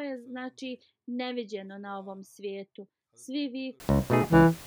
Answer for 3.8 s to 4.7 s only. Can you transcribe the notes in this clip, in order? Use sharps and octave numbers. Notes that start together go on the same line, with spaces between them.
C#2
B2 A3 D#4 G#4
C#2 E3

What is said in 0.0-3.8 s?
je znači neviđeno na ovom svijetu. Svi vi